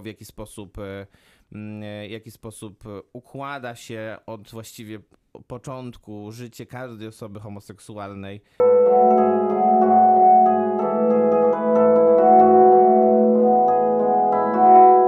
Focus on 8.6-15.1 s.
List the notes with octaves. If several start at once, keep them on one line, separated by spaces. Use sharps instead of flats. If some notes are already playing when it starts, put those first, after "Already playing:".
Already playing: G#2 A4 B4
F#3 A3
A4
G#2 G#4
F#3 A3 G#4
G#2 F#4
F#3 A3
G#2 G#4
E3 A3 A4
G#2 G#4
G#4
E3 A3
B4
G#2 A4
E4
E3 A3
F#4
G#2 F#4
E3 A3
A2
G#3 B3
A2 G#4
G#3 B3
A2 E4
F#4
G#3 B3
E4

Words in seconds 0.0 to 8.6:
jaki sposób, y, y, jaki sposób układa się od właściwie początku życie każdej osoby homoseksualnej.